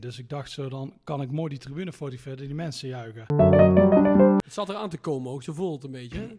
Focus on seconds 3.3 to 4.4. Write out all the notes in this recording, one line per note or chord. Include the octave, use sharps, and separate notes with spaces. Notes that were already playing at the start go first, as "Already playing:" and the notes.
Already playing: D3
F#2 E5
D5
F#3 D#5
G3 D5
D#5
D4
D5
G3 C5